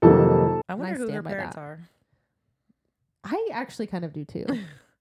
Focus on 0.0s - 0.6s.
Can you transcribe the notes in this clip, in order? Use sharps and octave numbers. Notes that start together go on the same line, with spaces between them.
F2 C3 D#3 F#3 A#3 A4 A5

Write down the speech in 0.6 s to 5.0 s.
I wonder who her parents that. are. I actually kind of do too.